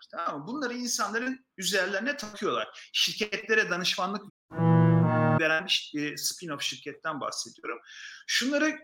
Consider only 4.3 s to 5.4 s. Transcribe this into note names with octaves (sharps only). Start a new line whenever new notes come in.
A#2 E3
D#3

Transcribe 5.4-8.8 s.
veren bir e, spin-off şirketten bahsediyorum. Şunları